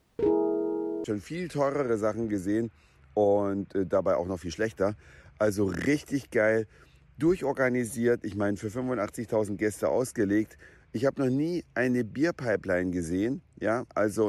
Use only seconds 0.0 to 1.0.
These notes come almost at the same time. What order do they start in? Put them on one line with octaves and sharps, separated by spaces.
A#4 G#4 E4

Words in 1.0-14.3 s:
schon viel teurere Sachen gesehen und äh, dabei auch noch viel schlechter. Also richtig geil, durchorganisiert. Ich meine, für 85.000 Gäste ausgelegt. Ich habe noch nie eine Bierpipeline gesehen. Ja, also